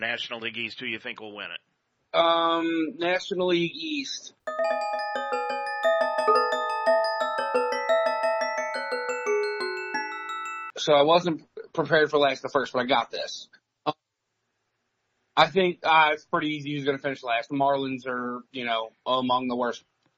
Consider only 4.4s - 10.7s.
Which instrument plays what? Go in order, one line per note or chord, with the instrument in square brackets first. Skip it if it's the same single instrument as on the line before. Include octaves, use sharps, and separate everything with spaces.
[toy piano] D#5 [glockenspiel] D#6
[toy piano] E5
[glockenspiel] G#5
[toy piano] D#5
[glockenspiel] G#5
[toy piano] D#5
[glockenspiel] A6
[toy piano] C#5 [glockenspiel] D#6
[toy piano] B4 [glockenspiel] G#5
[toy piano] C#5 [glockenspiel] G#5
[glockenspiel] A6
[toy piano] E5 [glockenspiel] D#6
[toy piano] D#5 [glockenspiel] A5
[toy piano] D#5 [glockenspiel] A5
[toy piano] A4
[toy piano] B4 [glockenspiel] A6
[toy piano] D#5 [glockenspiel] D#6
[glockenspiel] A5
[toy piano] E5 [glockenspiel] A5
[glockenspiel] A6
[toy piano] D#5 [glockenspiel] E6
[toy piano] C#5 [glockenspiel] A5
[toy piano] B4 [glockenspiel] A5
[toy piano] C#5 [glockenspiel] B6
[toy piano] E5 [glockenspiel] E6
[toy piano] D#5 [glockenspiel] A5
[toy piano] E5 [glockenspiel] A5
[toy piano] D#5 [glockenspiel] B6
[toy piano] D#5 [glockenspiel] C#7
[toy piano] C#5 [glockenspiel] F#6
[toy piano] B4 [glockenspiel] F#6
[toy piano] B4 [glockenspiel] E7
[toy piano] G#4 [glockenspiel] C#7
[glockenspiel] F#6
[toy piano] F#4 [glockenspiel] F#6
[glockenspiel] E7
[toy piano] D#4 [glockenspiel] B6
[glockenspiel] E6
E6
E7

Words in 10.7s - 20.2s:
So I wasn't prepared for last to first, but I got this. Um, I think uh, it's pretty easy who's going to finish last. The Marlins are, you know, among the worst